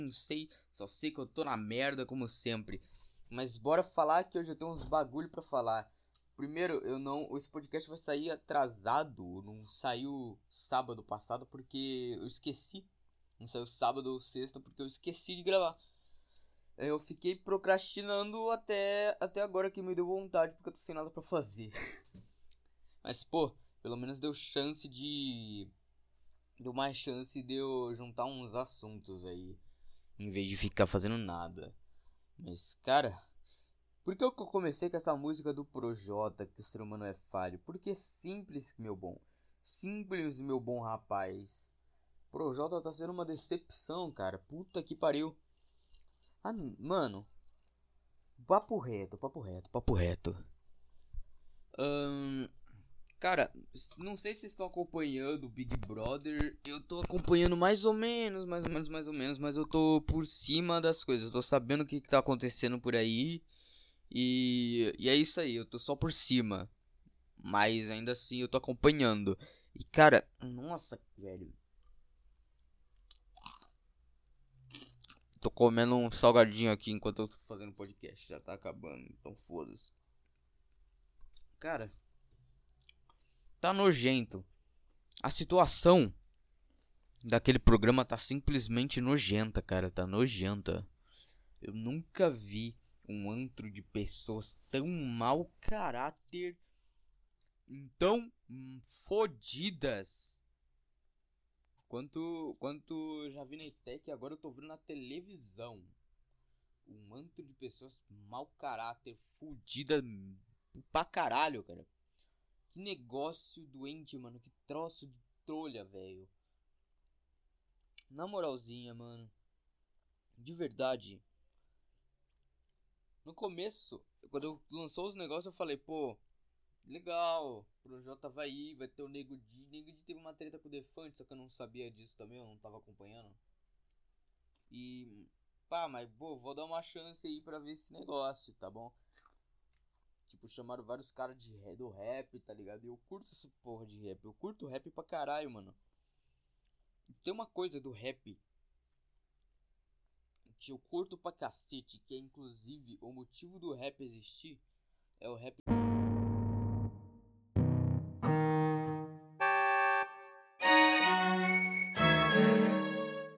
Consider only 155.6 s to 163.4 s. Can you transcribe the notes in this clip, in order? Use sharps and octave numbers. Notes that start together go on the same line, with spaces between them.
F#1 G#2 A#3
F#2 B2 D#3
D#3
G4 C#5 G5 A5
D#4 C#5 F#5 A#5 D#6
F#3 F#4
C#7
D2 D#3 E5 C#6 G#6
D#3 G3 A3 C#5
C#5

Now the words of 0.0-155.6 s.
não sei. Só sei que eu tô na merda como sempre. Mas bora falar que hoje eu tenho uns bagulho para falar. Primeiro, eu não. Esse podcast vai sair atrasado. Não saiu sábado passado porque eu esqueci. Não saiu sábado ou sexta porque eu esqueci de gravar. Eu fiquei procrastinando até, até agora que me deu vontade porque eu tô sem nada pra fazer. Mas, pô, pelo menos deu chance de. Deu mais chance de eu juntar uns assuntos aí. Em vez de ficar fazendo nada. Mas, cara. Por que eu comecei com essa música do Projota, que o ser humano é falho? Porque simples, meu bom. Simples, meu bom rapaz. Projota tá sendo uma decepção, cara. Puta que pariu. Ah, mano. Papo reto, papo reto, papo reto. Cara, não sei se estão acompanhando o Big Brother. Eu tô acompanhando mais ou menos, mais ou menos, mais ou menos, mas eu tô por cima das coisas. tô sabendo o que, que tá acontecendo por aí. E, e é isso aí, eu tô só por cima. Mas ainda assim eu tô acompanhando. E cara, nossa, velho. Tô comendo um salgadinho aqui enquanto eu tô fazendo podcast. Já tá acabando, então foda-se. Cara, tá nojento. A situação daquele programa tá simplesmente nojenta, cara. Tá nojenta. Eu nunca vi um antro de pessoas tão mau caráter, tão hum, fodidas Quanto, quanto já vi na ITEC, agora eu tô vendo na televisão. Um manto de pessoas mau caráter, fudida pra caralho, cara. Que negócio doente, mano. Que troço de trolha, velho. Na moralzinha, mano. De verdade. No começo, quando eu lançou os negócios, eu falei, pô, legal, Projota vai ir, vai ter o Nego Di. Nego Di teve uma treta com o Defante, só que eu não sabia disso também, eu não tava acompanhando. E. Pá, mas pô, vou dar uma chance aí pra ver esse negócio, tá bom? Tipo, chamaram vários caras de do rap, tá ligado? E eu curto essa porra de rap. Eu curto rap pra caralho, mano. Tem uma coisa do rap que eu curto pra cacete, que é inclusive o motivo do rap existir é o rap